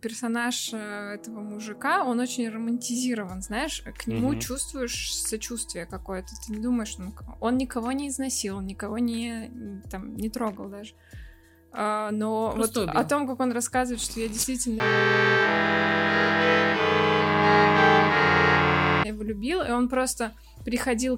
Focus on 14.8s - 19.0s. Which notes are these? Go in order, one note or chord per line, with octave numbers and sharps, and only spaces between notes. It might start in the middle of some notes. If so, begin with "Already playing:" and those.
Already playing: B2 G#3 G4 A4
G2 E3 G#3
G#4 A#4
A4 B4
F#2 D#3 G#3 A4 B4
G#4 A#4
G4 A4
F2 D3 F#3 G#4 A#4